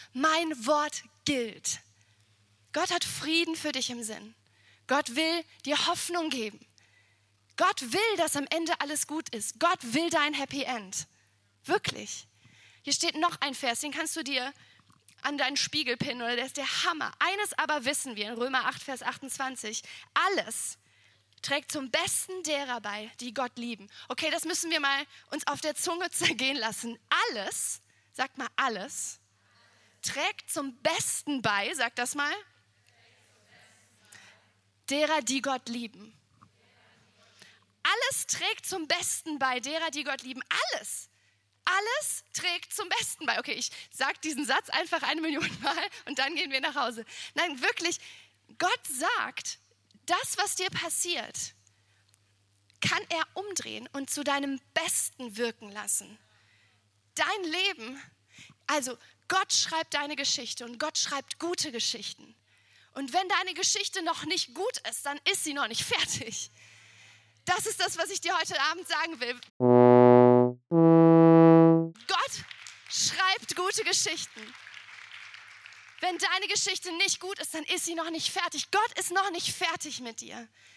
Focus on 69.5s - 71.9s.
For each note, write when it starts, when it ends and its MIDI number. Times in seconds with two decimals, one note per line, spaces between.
69.61 70.45 47
70.73 71.86 52